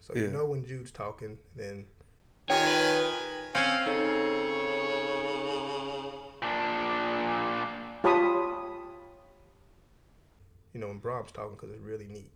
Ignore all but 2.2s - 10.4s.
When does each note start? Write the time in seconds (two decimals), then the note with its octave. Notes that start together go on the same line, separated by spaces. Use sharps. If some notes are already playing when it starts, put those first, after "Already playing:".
2.50 D#3 F4 G4 C#5 G5 G#5
2.67 B4
3.55 C4 C#4 F5 G#5 F6
3.86 C#3 D#4 A4 C#5
6.42 A#2 D4
8.04 F4 G4 C#5 A5 B5 D#6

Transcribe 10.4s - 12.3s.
you know when Brahms talking because it's really neat.